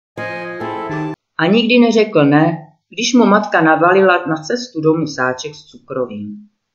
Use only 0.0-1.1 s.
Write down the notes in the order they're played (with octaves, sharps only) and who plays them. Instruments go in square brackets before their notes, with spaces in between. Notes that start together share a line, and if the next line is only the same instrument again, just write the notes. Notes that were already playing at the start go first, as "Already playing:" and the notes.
[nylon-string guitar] F3 [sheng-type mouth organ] D#5 G#5
[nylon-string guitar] C4 G#4 [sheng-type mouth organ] E4 A4
[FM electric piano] D#3 G4 D6 [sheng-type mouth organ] A5